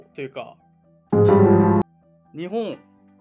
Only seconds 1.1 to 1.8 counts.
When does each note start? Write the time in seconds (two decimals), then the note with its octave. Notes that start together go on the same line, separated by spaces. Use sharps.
1.12 G#2 G#3
1.28 G2 G3
1.38 F#3
1.44 F3
1.60 F3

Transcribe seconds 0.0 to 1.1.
というか、